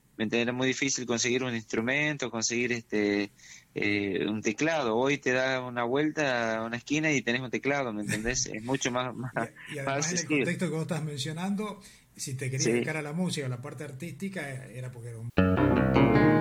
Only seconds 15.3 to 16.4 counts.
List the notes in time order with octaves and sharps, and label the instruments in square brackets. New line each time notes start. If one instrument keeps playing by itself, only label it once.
[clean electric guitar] F#2
[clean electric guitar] C2 [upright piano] G2
[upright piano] B2
[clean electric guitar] C2
[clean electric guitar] A#2 [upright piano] C#3
[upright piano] D3
[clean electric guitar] G#3
[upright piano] D#3